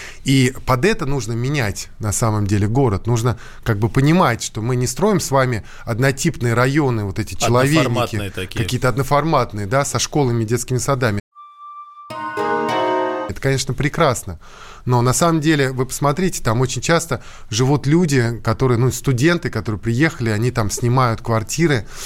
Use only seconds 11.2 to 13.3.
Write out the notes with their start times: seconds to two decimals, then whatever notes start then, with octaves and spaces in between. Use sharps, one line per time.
11.34 D6
12.10 D#4 A#5 C6 F#6
12.37 D#2 A#3 D#4 G#4
12.69 E4 F#4 C5 A5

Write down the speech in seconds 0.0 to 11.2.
И под это нужно менять на самом деле город. Нужно как бы понимать, что мы не строим с вами однотипные районы, вот эти человейники, какие-то одноформатные, да, со школами, детскими садами.